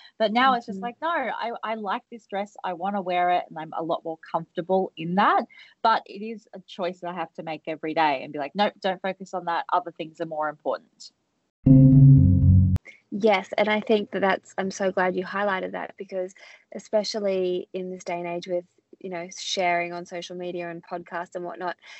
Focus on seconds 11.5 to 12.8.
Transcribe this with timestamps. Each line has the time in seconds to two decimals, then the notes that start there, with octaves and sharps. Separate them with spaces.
11.66 C#3 C4
11.92 C#3
12.17 F#2
12.42 F#2